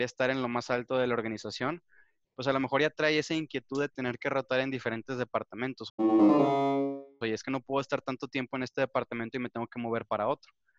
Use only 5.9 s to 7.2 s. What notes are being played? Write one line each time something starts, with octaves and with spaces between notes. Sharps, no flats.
A2
A2
G#2
D3
C#3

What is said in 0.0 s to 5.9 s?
estar en lo más alto de la organización, pues a lo mejor ya trae esa inquietud de tener que rotar en diferentes departamentos.